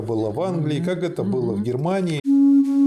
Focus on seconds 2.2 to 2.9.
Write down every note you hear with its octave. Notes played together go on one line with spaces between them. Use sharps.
C#4
C#4